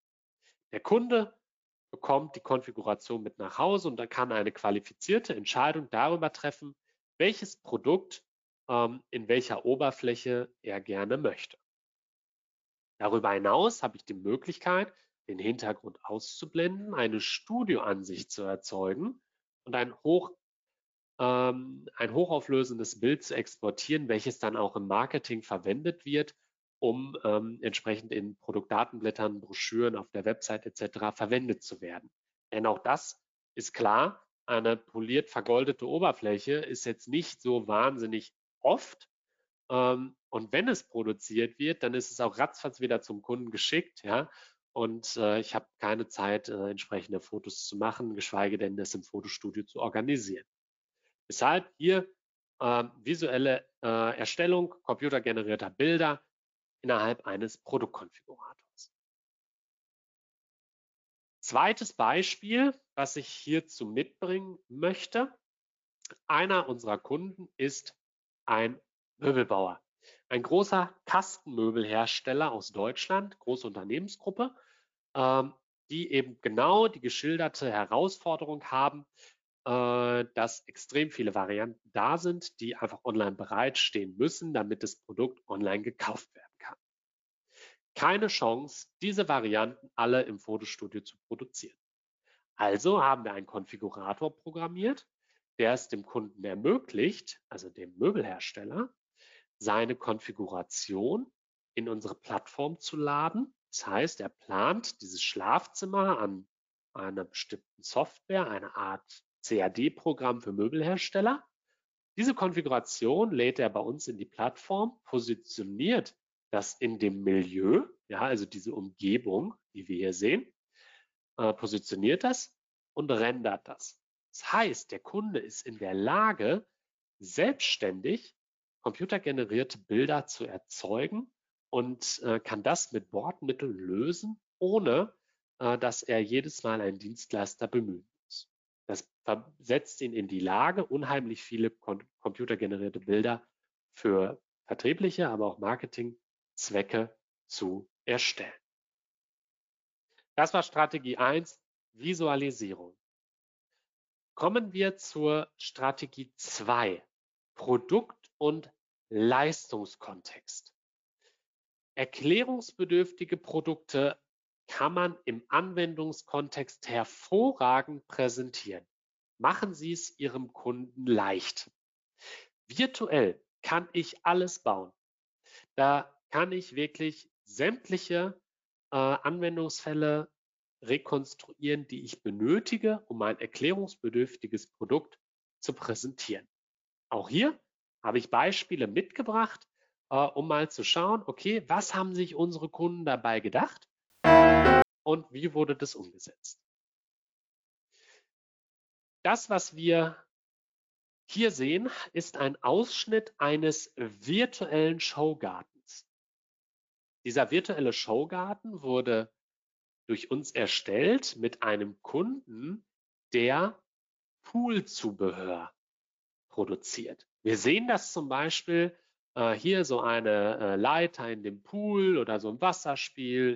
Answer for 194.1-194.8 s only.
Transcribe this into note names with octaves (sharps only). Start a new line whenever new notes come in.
D#2 E4
C4 F#4